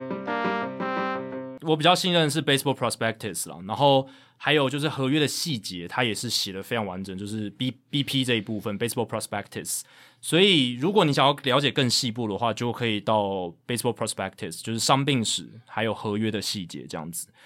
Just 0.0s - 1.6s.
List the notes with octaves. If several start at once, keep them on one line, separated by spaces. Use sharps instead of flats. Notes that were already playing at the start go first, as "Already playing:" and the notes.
Already playing: C3
G3
A#3 D4
G3
C3
G3 C4
G3
C3
C3